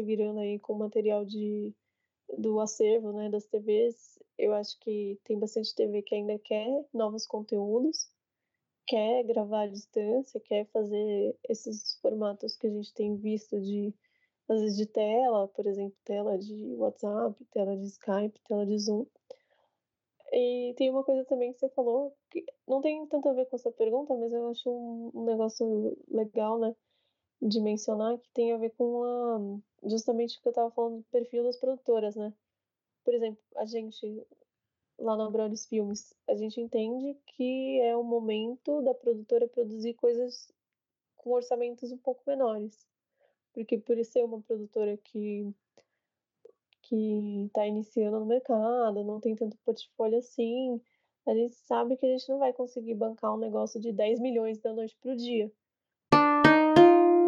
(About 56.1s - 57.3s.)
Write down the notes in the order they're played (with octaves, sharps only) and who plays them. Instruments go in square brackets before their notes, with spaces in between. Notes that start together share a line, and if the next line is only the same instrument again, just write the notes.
[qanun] D4
D#4
F4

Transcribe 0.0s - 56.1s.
virando aí com material de, do acervo, né, das TVs, eu acho que tem bastante TV que ainda quer novos conteúdos, quer gravar à distância, quer fazer esses formatos que a gente tem visto de às vezes de tela, por exemplo, tela de WhatsApp, tela de Skype, tela de Zoom. E tem uma coisa também que você falou, que não tem tanto a ver com essa pergunta, mas eu acho um, negócio legal, né, de mencionar, que tem a ver com a, justamente o que eu estava falando do perfil das produtoras, né? Por exemplo, a gente, lá na Brothers Filmes, a gente entende que é o momento da produtora produzir coisas com orçamentos um pouco menores. Porque por ser uma produtora que que está iniciando no mercado, não tem tanto portfólio assim, a gente sabe que a gente não vai conseguir bancar um negócio de 10 milhões da noite para o dia.